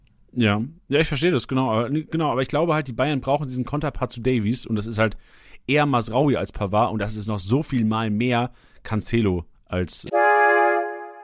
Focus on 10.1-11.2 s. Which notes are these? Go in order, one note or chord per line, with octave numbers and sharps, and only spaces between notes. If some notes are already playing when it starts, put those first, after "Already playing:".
F4 G#4 D5 F5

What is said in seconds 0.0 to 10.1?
Ja, ja, ich verstehe das, genau. Aber, genau, aber ich glaube halt, die Bayern brauchen diesen Konterpart zu Davies und das ist halt eher Masraui als Pavard und das ist noch so viel mal mehr Cancelo als äh,